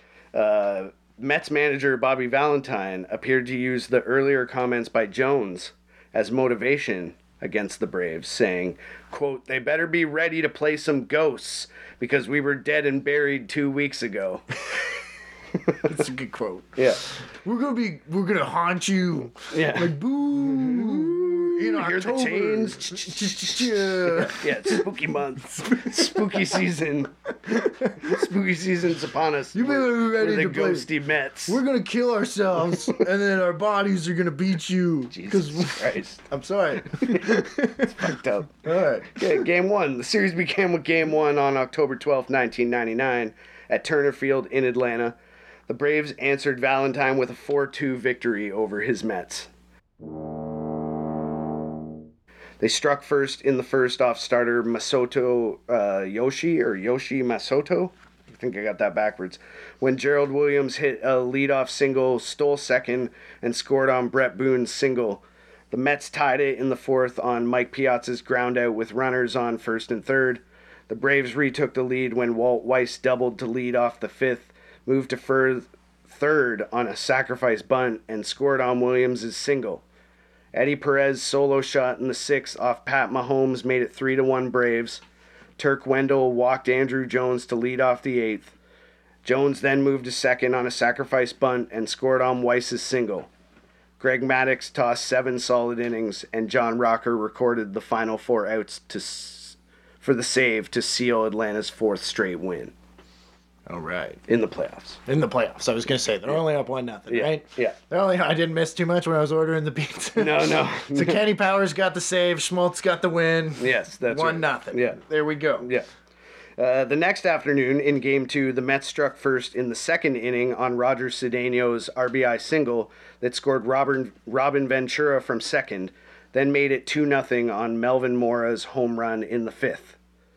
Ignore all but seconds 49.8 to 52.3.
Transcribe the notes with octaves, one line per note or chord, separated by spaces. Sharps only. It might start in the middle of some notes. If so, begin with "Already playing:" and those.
D#2 A2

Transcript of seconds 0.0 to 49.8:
uh, Mets manager Bobby Valentine appeared to use the earlier comments by Jones as motivation against the Braves, saying, quote, they better be ready to play some ghosts because we were dead and buried two weeks ago. That's a good quote. Yeah. We're gonna be. We're gonna haunt you. Yeah. Like boo. In Hear the October. chains? yeah. Yeah, it's spooky month. spooky season. spooky season's upon us. You better be ready to play. ghosty Mets. We're gonna kill ourselves, and then our bodies are gonna beat you. Jesus Christ. I'm sorry. It's fucked up. All right. Okay, game one. The series began with game one on October twelfth, 1999, at Turner Field in Atlanta. The Braves answered Valentine with a 4 2 victory over his Mets.